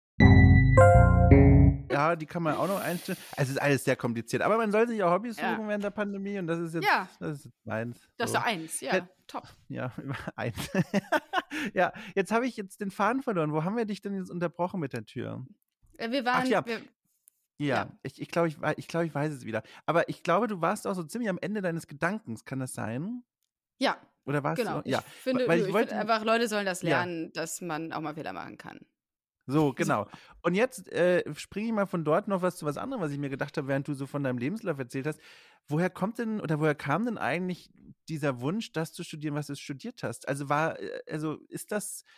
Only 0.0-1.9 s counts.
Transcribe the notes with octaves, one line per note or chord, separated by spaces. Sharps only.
G#1 F2 C3 F#3 G#3 B6
G2 C5 F5
A#1 F2
B1 F2 A2 C#3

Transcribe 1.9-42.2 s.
ja, die kann man auch noch einstellen. Also es ist alles sehr kompliziert. Aber man soll sich auch Hobbys suchen ja. während der Pandemie und das ist jetzt, ja. das ist jetzt meins. Das so. ist eins, ja, ja, top. Ja, eins. ja, jetzt habe ich jetzt den Faden verloren. Wo haben wir dich denn jetzt unterbrochen mit der Tür? Äh, wir waren, Ach, ja. Wir, ja, ja, ich, ich glaube, ich, ich, glaub, ich weiß es wieder. Aber ich glaube, du warst auch so ziemlich am Ende deines Gedankens. Kann das sein? Ja. Oder warst genau. du? Ja. Ich finde, Weil ich, ich wollte, einfach, Leute sollen das lernen, ja. dass man auch mal Fehler machen kann. So, genau. Und jetzt äh, springe ich mal von dort noch was zu was anderem, was ich mir gedacht habe, während du so von deinem Lebenslauf erzählt hast. Woher kommt denn oder woher kam denn eigentlich dieser Wunsch, das zu studieren, was du studiert hast? Also war, äh, also ist das,